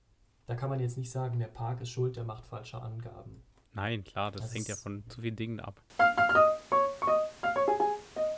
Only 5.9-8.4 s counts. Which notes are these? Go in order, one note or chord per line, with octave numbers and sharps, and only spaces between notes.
F5 F6
F5 F6
F6
D#5 D#6
C#5 C#6
C#6
D#5 D#6
F5 F6
C#5 C#6
G#4 G#5
G#4 G#5
D#5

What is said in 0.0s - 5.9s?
da kann man jetzt nicht sagen, der Park ist schuld, der macht falsche Angaben. Nein, klar, das, das hängt ja von zu vielen Dingen ab.